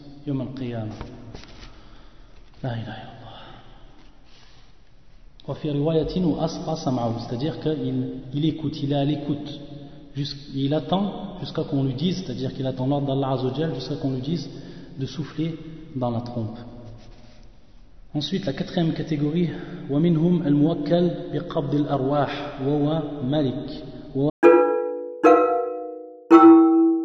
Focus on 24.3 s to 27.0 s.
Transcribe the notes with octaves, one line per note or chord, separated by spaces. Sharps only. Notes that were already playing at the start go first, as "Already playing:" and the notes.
D4 F4 A4 B4
D#4 F#4 A#4 B4 F5 F#5
E4 A#4 G5 C#6 E6